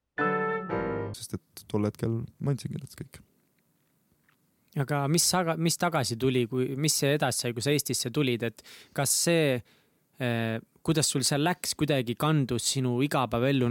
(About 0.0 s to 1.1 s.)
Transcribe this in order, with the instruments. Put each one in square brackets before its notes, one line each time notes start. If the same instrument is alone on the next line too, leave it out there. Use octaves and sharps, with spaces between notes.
[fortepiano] D3 B4 F#6 [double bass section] F#3 G3 [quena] A4 [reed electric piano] E6 A6
[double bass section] G#1 [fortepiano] E3 F3 G3 [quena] A#4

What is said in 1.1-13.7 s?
sest et tol hetkel ma andsingi endast kõik. Aga mis, mis tagasi tuli, kui, mis see edasi sai, kui sa Eestisse tulid, et kas see eh,, kuidas sul seal läks, kuidagi kandus sinu igapäevaellu